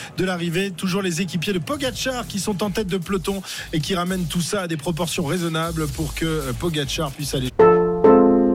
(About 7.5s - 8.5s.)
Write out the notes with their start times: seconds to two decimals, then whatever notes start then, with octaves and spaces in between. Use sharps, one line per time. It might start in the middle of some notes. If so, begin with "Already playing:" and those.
7.59 F3 A4
8.04 G#3 C4 F4 A4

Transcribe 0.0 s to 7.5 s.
de l'arrivée. Toujours les équipiers de Pogachar qui sont en tête de peloton et qui ramènent tout ça à des proportions raisonnables pour que euh, Pogachar puisse aller